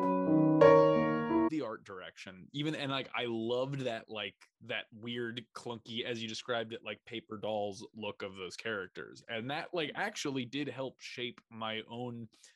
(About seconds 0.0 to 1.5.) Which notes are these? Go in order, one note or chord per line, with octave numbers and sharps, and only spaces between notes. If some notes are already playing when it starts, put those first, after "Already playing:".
Already playing: F#3 C#4 B4
D#3
D#3 A#4 C#5
A#3
E4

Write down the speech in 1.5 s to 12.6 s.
the art direction even and like i loved that like that weird clunky as you described it like paper dolls look of those characters and that like actually did help shape my own